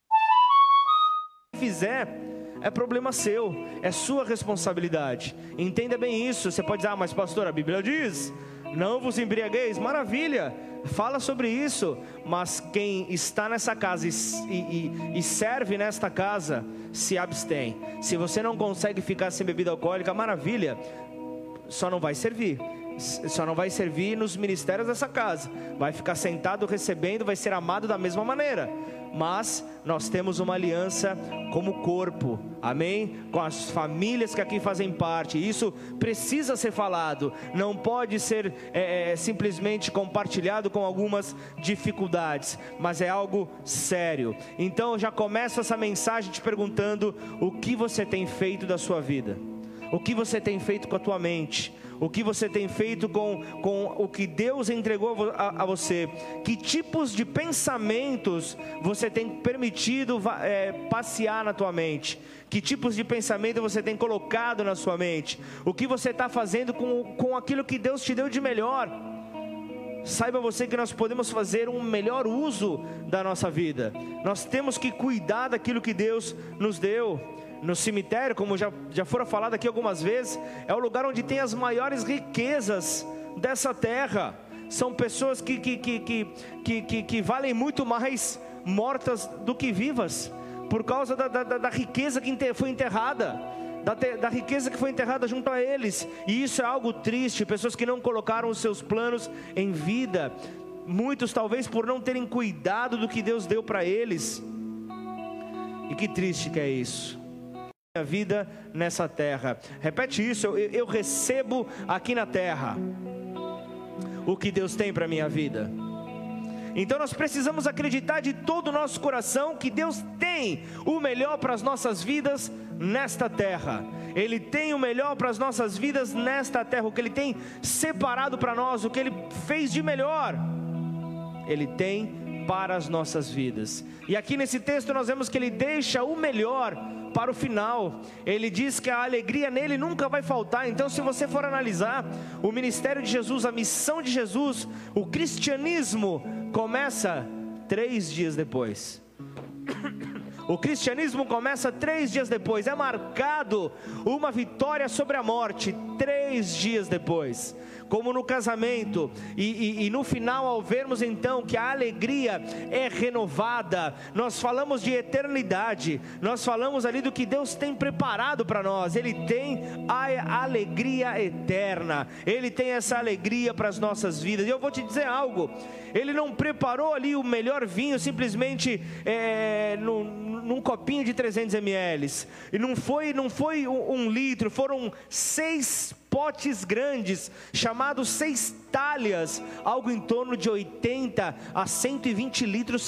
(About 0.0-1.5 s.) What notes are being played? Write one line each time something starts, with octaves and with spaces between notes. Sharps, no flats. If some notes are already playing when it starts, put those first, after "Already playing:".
A5
B5
C#6
C#6
D#6